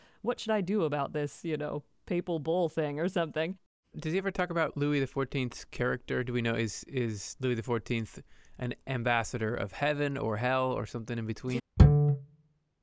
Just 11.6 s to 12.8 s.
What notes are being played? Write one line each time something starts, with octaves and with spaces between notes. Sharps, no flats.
D3